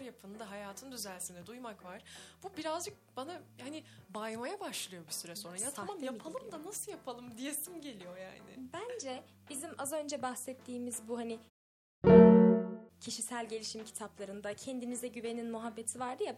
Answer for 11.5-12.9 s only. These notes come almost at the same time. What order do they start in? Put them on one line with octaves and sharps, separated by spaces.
F#3 A#4 A3